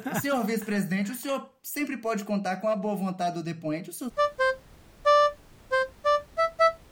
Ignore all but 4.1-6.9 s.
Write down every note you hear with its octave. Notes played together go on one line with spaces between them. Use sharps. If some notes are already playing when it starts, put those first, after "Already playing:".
D5
C5
D5
C5
D5
E5
E5